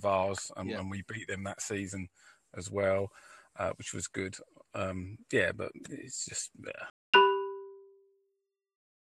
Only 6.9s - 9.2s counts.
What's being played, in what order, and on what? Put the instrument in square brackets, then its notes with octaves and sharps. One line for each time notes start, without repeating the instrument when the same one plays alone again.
[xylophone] G4 B5 F#6 F7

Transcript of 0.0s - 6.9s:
Vase and, yeah. and we beat them that season as well, uh, which was good. Um, yeah, but it's just